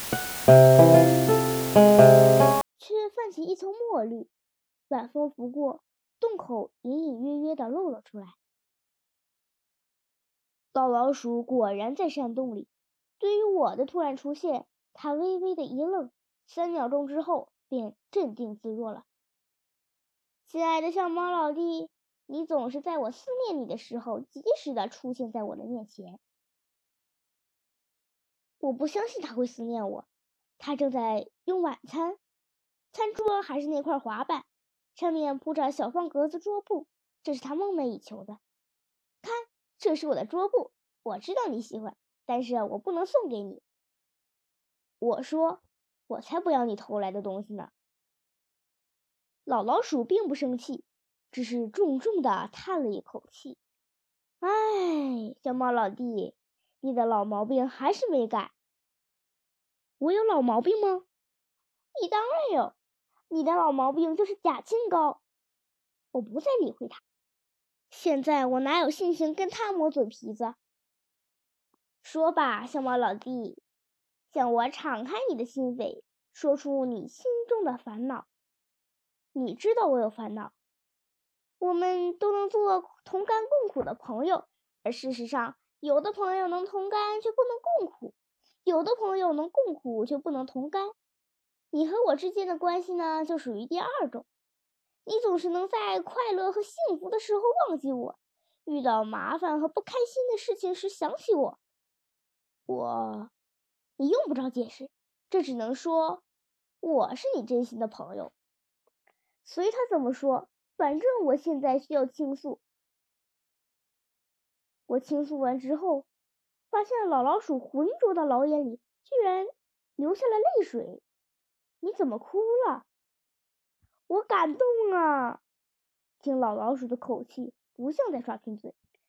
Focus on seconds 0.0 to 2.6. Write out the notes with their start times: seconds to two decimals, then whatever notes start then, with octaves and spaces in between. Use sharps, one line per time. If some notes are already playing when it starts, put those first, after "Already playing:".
0.13 F#5
0.48 C3
0.79 E3
0.94 F4
1.28 A4
1.76 G#3
1.99 C3
2.40 C#4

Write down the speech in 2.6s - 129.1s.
却泛起一层墨绿。晚风拂过，洞口隐隐约约地露了出来。老老鼠果然在山洞里。对于我的突然出现，它微微的一愣，三秒钟之后便镇定自若了。亲爱的小猫老弟。你总是在我思念你的时候，及时的出现在我的面前。我不相信他会思念我，他正在用晚餐，餐桌还是那块滑板，上面铺着小方格子桌布，这是他梦寐以求的。看，这是我的桌布，我知道你喜欢，但是我不能送给你。我说，我才不要你偷来的东西呢。老老鼠并不生气。只是重重的叹了一口气，唉，小猫老弟，你的老毛病还是没改。我有老毛病吗？你当然有，你的老毛病就是假清高。我不再理会他。现在我哪有心情跟他磨嘴皮子？说吧，小猫老弟，向我敞开你的心扉，说出你心中的烦恼。你知道我有烦恼，我们都能做同甘共苦的朋友，而事实上，有的朋友能同甘却不能共苦，有的朋友能共苦却不能同甘。你和我之间的关系呢，就属于第二种。你总是能在快乐和幸福的时候忘记我，遇到麻烦和不开心的事情时想起我。我，你用不着解释，这只能说我是你真心的朋友。随他怎么说，反正我现在需要倾诉。我倾诉完之后，发现老老鼠浑浊的老眼里居然流下了泪水。你怎么哭了？我感动啊！听老老鼠的口气，不像在耍贫嘴。